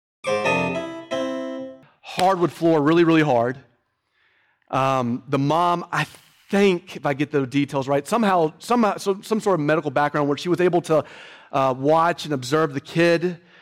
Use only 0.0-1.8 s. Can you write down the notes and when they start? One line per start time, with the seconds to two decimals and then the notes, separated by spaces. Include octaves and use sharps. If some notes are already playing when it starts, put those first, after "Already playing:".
0.24 G#2 C5 C#6 D6
0.44 F2 C3 D4 A#4 A5 D#6
0.75 E4
1.11 C4 E4